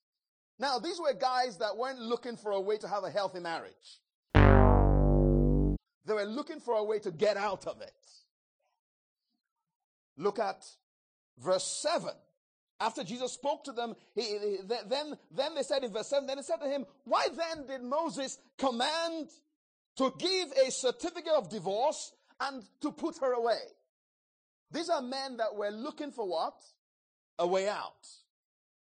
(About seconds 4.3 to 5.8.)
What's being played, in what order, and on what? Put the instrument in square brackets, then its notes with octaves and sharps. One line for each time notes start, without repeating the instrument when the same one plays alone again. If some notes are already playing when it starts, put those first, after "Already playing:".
[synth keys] G1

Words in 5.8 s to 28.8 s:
They were looking for a way to get out of it. Look at verse 7. After Jesus spoke to them, he, he, then, then they said in verse 7, then he said to him, Why then did Moses command to give a certificate of divorce and to put her away? These are men that were looking for what? A way out.